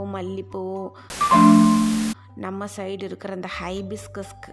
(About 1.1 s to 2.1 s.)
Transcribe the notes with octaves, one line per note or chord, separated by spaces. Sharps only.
D6
F3 A3 D4 C6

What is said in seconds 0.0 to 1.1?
மல்லிப்பூ